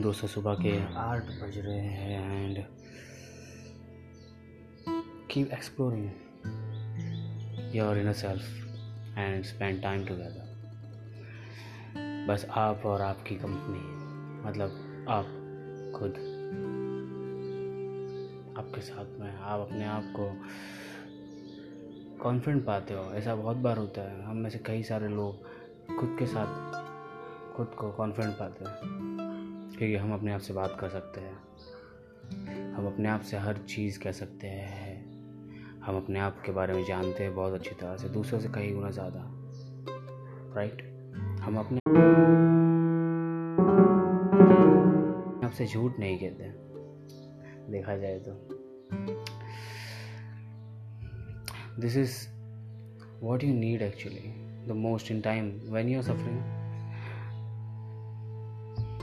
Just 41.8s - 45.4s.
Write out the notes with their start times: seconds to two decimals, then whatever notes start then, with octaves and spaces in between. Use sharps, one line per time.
41.86 D#3
41.95 E3
43.58 F#3
43.68 G3
43.78 F#3
44.32 G3
44.40 F#3
44.50 F#3
44.60 D#3